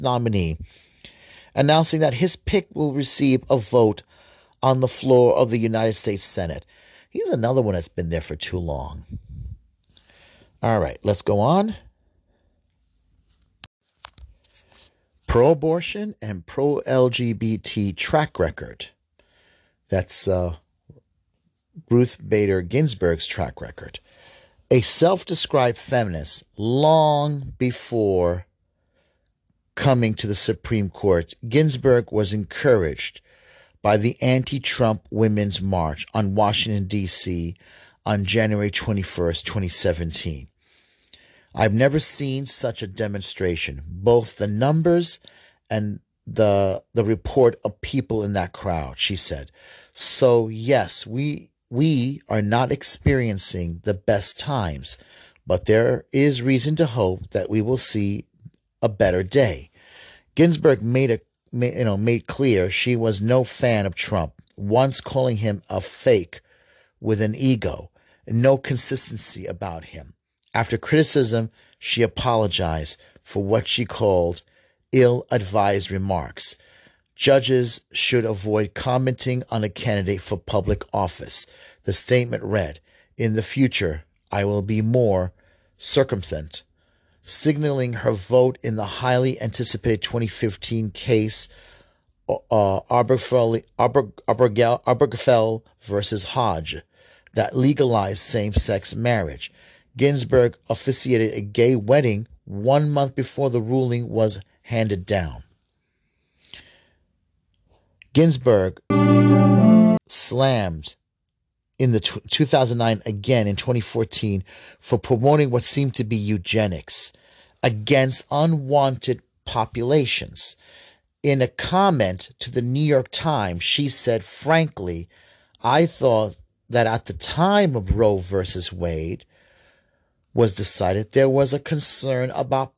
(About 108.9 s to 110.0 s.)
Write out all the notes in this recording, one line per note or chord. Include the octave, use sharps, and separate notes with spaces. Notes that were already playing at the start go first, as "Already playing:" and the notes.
Already playing: A#2 G3 C#4 D4 G4
A#2
G3 C#4 G4
F3 A3